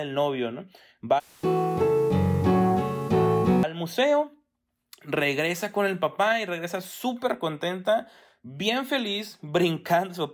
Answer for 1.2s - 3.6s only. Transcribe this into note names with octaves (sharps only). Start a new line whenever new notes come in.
E3 A3 F#4
C#3 A3 E4 A4
F#2 C#3 E3
A2 F#3 A3 C#4 F#4
C#3 A3 C#4
A2 E3 A3 F#4 A4
C#3 F#3 B3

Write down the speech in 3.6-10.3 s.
al museo, regresa con el papá y regresa súper contenta, bien feliz, brincando.